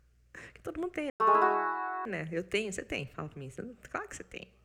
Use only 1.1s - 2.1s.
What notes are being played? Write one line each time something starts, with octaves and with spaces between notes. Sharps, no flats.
A3
G#3
E4
F#4